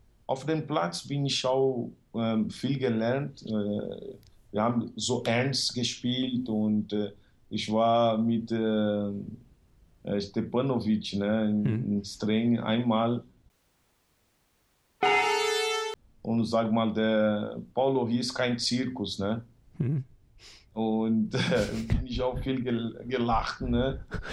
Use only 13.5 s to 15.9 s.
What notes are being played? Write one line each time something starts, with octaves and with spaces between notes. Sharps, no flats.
G#4 A4 F#5 A#5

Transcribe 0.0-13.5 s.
auf dem Platz bin ich auch ähm, viel gelernt. Äh, wir haben so ernst gespielt und äh, ich war mit äh, äh Stepanovic ne, in, hm. in Streng einmal